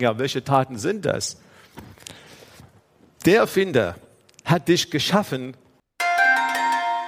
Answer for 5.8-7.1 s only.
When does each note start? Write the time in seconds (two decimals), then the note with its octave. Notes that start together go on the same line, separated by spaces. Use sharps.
6.00 F4 F5
6.18 G5
6.24 C4
6.36 A#5
6.49 F4
6.55 A#5
6.72 F4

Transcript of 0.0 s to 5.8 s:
ja, welche Taten sind das? Der Erfinder hat dich geschaffen,